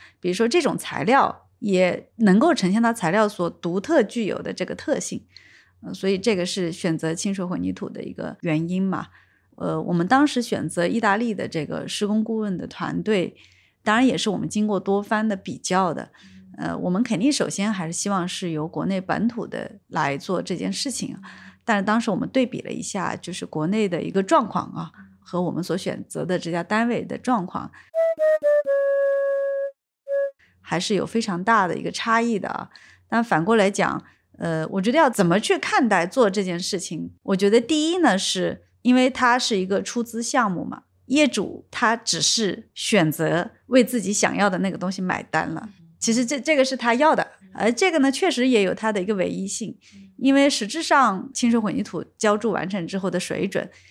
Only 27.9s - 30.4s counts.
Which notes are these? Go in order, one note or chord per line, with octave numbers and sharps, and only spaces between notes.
E5
D#5
D5
C#5
C#5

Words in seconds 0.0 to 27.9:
比如说这种材料也能够呈现它材料所独特具有的这个特性。呃，所以这个是选择清水混凝土的一个原因嘛。呃，我们当时选择意大利的这个施工顾问的团队，当然也是我们经过多番的比较的。呃，我们肯定首先还是希望是由国内本土的来做这件事情，但是当时我们对比了一下，就是国内的一个状况啊，和我们所选择的这家单位的状况，